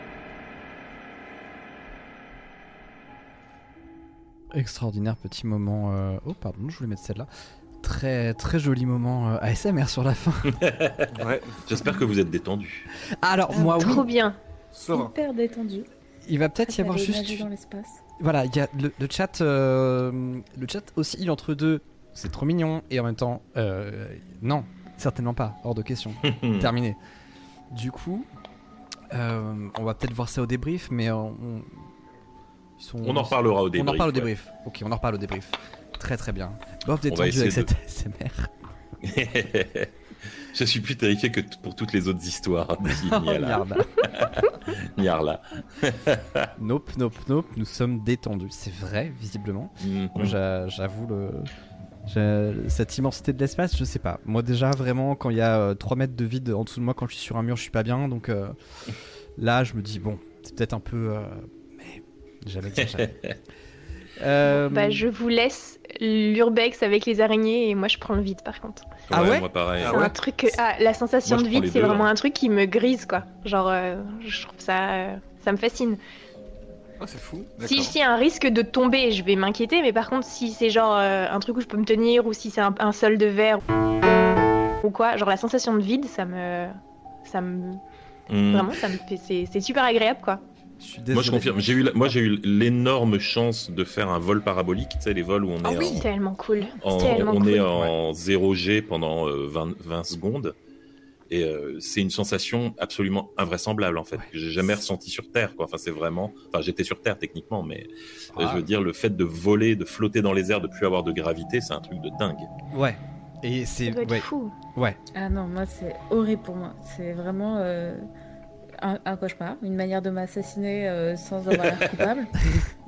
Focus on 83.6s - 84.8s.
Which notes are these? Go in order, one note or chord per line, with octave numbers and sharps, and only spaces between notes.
A2
F#3 A3
A2 A4